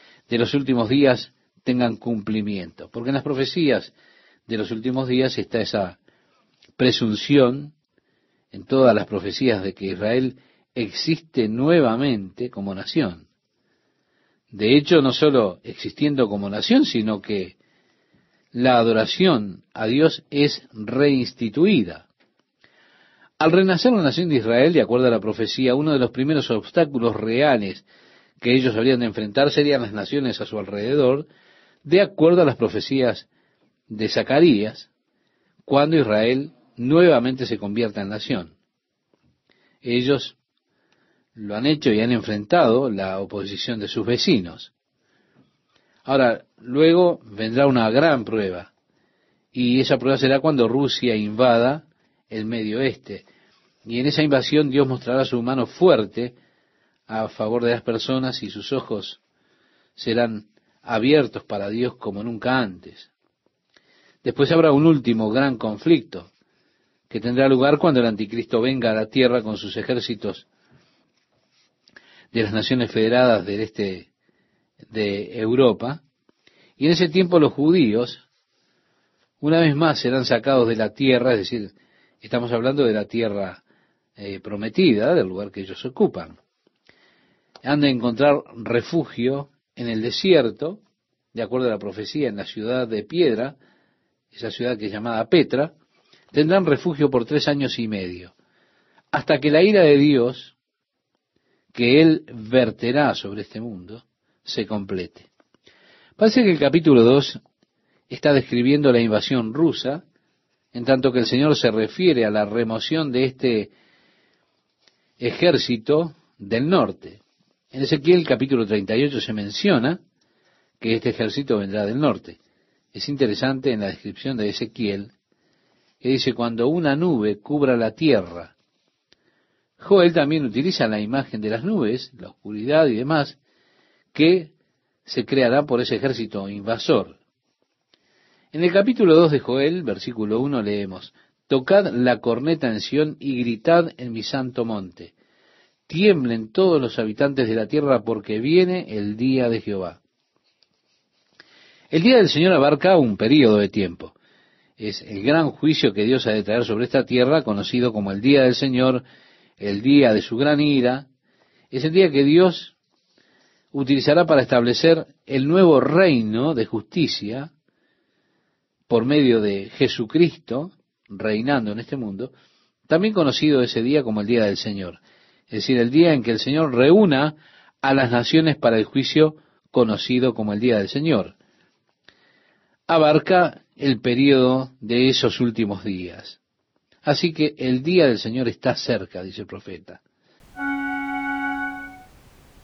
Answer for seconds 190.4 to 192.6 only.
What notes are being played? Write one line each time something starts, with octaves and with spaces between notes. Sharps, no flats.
C#4 F#5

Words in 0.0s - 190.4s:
de los últimos días tengan cumplimiento. Porque en las profecías de los últimos días está esa presunción en todas las profecías de que Israel existe nuevamente como nación. De hecho, no solo existiendo como nación, sino que la adoración a Dios es reinstituida. Al renacer la nación de Israel, de acuerdo a la profecía, uno de los primeros obstáculos reales que ellos habrían de enfrentar serían las naciones a su alrededor, de acuerdo a las profecías de Zacarías, cuando Israel nuevamente se convierta en nación. Ellos lo han hecho y han enfrentado la oposición de sus vecinos. Ahora, luego vendrá una gran prueba, y esa prueba será cuando Rusia invada el Medio Oeste. Y en esa invasión Dios mostrará su mano fuerte a favor de las personas y sus ojos serán abiertos para Dios como nunca antes. Después habrá un último gran conflicto que tendrá lugar cuando el anticristo venga a la tierra con sus ejércitos de las naciones federadas del este de Europa, y en ese tiempo los judíos, una vez más, serán sacados de la tierra, es decir, estamos hablando de la tierra eh, prometida, del lugar que ellos ocupan. Han de encontrar refugio en el desierto, de acuerdo a la profecía, en la ciudad de piedra, esa ciudad que es llamada Petra, tendrán refugio por tres años y medio, hasta que la ira de Dios que Él verterá sobre este mundo se complete. Parece que el capítulo 2 está describiendo la invasión rusa, en tanto que el Señor se refiere a la remoción de este ejército del norte. En Ezequiel capítulo 38 se menciona que este ejército vendrá del norte. Es interesante en la descripción de Ezequiel que dice, cuando una nube cubra la tierra Joel también utiliza la imagen de las nubes, la oscuridad y demás, que se creará por ese ejército invasor. En el capítulo 2 de Joel, versículo 1, leemos, Tocad la corneta en Sión y gritad en mi santo monte. Tiemblen todos los habitantes de la tierra porque viene el día de Jehová. El día del Señor abarca un período de tiempo. Es el gran juicio que Dios ha de traer sobre esta tierra, conocido como el día del Señor, el día de su gran ira, es el día que Dios utilizará para establecer el nuevo reino de justicia por medio de Jesucristo reinando en este mundo, también conocido ese día como el día del Señor, es decir, el día en que el Señor reúna a las naciones para el juicio conocido como el día del Señor. Abarca el periodo de esos últimos días. Así que el día del Señor está cerca, dice el profeta.